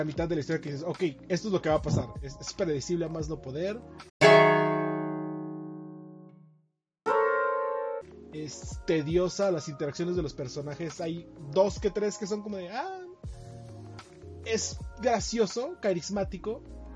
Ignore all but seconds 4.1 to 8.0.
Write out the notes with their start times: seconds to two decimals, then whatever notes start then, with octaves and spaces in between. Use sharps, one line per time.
4.21 D#3 F#3 G#4 E5
7.06 A4 A#4 C5 C#5